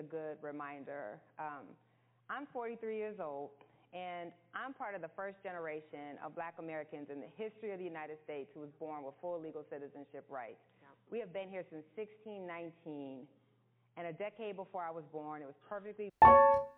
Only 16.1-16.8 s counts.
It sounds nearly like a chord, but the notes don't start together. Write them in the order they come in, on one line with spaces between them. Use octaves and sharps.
A5 C#6 C#5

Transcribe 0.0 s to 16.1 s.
good reminder, um, I'm 43 years old, and I'm part of the first generation of black Americans in the history of the United States who was born with full legal citizenship rights. We have been here since 1619, and a decade before I was born, it was perfectly